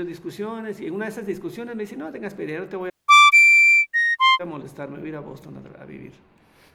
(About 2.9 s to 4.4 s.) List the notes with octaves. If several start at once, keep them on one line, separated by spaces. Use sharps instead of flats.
D6
D7
A#6
C6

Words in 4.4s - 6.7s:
a molestar, me voy a ir a Boston a, vivir.